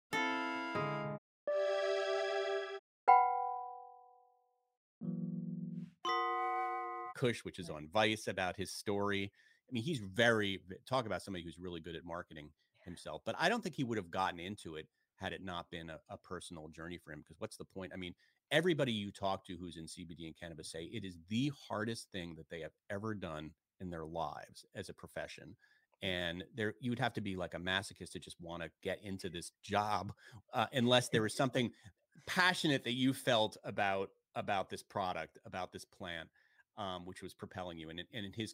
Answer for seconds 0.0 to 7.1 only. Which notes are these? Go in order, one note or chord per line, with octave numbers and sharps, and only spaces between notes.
C4 E4 A4 F5
D3 G#3
G4 D5 E5 G#6
B4 F#5 G5 B5
E3 F#3 A#3
F4 A#4 F#5 C6 D#6 B6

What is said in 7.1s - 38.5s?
Kush, which is on Vice about his story. I mean, he's very talk about somebody who's really good at marketing himself. But I don't think he would have gotten into it had it not been a, a personal journey for him. Because what's the point? I mean, everybody you talk to who's in CBD and cannabis say it is the hardest thing that they have ever done in their lives as a profession. And there, you would have to be like a masochist to just want to get into this job, uh, unless there was something passionate that you felt about about this product, about this plant, um, which was propelling you. And, and in his